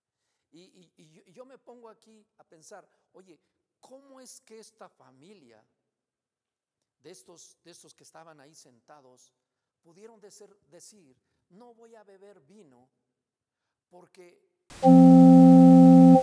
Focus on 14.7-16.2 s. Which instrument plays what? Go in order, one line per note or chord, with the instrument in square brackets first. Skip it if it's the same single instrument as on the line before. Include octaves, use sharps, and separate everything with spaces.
[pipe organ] F3 C4